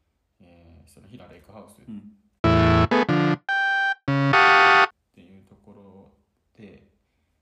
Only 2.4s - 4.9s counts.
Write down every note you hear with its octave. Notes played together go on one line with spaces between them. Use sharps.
E2 A2 E4
A3 B3 G#4
D3 F3
G5
C#3
G4 F5 F#5 A5 C#6 D#6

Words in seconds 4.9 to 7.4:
ていうところで、